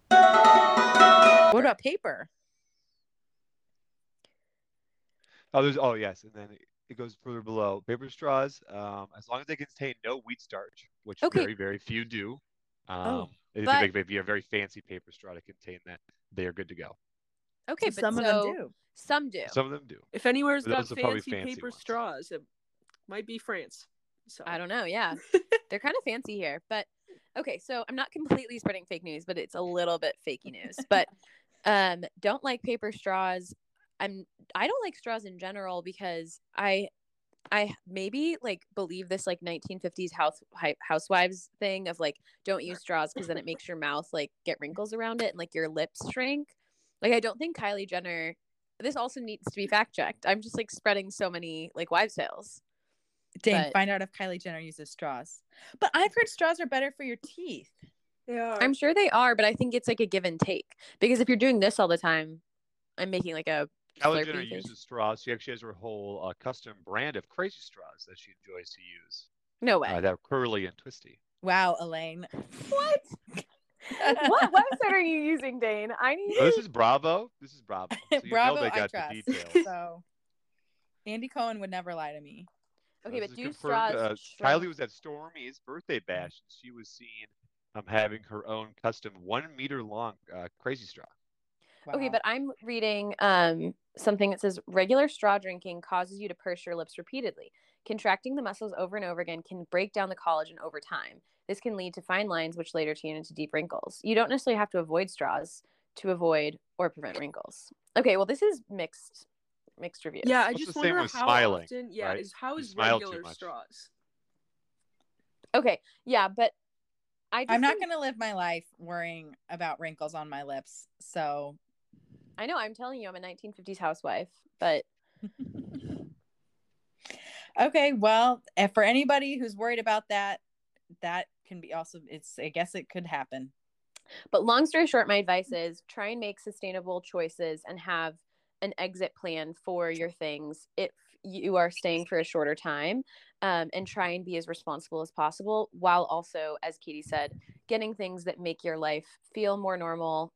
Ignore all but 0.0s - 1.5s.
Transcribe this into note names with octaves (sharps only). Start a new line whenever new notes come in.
F#4 F#5
E5
A4 D#5 E5
D#5
F#4
B4 D#5
F#5
F#4 E5
B4 D#5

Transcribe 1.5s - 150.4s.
What about paper? Oh, there's oh yes, and then it, it goes further below. Paper straws, um, as long as they contain no wheat starch, which Okay. very very few do. Um, Oh, it but- may be a very fancy paper straw to contain that. They are good to go. okay, So but some so, of them do. Some do. Some of them do. If anywhere's got Those fancy, fancy paper ones. straws, it might be France. So I don't know. Yeah, they're kind of fancy here, but okay. So I'm not completely spreading fake news, but it's a little bit fakey news. But um, don't like paper straws. I'm. I don't like straws in general because I, I maybe like believe this like 1950s house housewives thing of like don't use straws because then it makes your mouth like get wrinkles around it and like your lips shrink. Like I don't think Kylie Jenner. This also needs to be fact checked. I'm just like spreading so many like wives' tales. Dang, But- find out if Kylie Jenner uses straws. But I've heard straws are better for your teeth. yeah. I'm sure they are, but I think it's like a give and take because if you're doing this all the time, I'm making like a Kylie Jenner face. uses straws. She actually has her whole uh, custom brand of crazy straws that she enjoys to use. no way. Uh, that are curly and twisty. Wow, Elaine. what? what website are you using, Dane? I need. Oh, this is Bravo. This is Bravo. So you Bravo, know they I got trust. the details. So Andy Cohen would never lie to me. Okay, This but do confirmed, straws? uh, shrink? Kylie was at Stormi's birthday bash, and she was seen um, having her own custom one meter long uh, crazy straw. Okay, but I'm reading um something that says regular straw drinking causes you to purse your lips repeatedly. Contracting the muscles over and over again can break down the collagen over time. This can lead to fine lines, which later turn into deep wrinkles. You don't necessarily have to avoid straws to avoid or prevent wrinkles. Okay, well, this is mixed mixed reviews. yeah, I What's just the same wonder with how smiling, often. Yeah, right? is how You is smile regular straws? Okay, yeah, but I just I'm not think- going to live my life worrying about wrinkles on my lips. So I know. I'm telling you, I'm a 1950s housewife, but okay, well, if for anybody who's worried about that, that can be also it's I guess it could happen. but long story short, my advice is try and make sustainable choices and have an exit plan for your things if you are staying for a shorter time, um, and try and be as responsible as possible while also, as Katie said, getting things that make your life feel more normal.